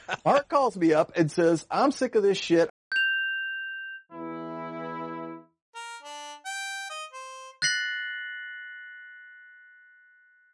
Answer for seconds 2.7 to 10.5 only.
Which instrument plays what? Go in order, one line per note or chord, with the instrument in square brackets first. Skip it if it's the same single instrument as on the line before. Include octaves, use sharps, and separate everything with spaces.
[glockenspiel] G6 F7
[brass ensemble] E2 E3 E4
[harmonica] A#4
D4
G5
D#5
C5
[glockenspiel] F#6 A6 A#6 C7 F#7